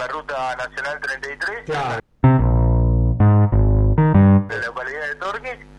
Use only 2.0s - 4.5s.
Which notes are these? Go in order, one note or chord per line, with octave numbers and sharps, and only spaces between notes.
C3
A#1
G#2
G#1
D#3
G2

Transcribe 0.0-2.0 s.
la ruta nacional 33, Claro.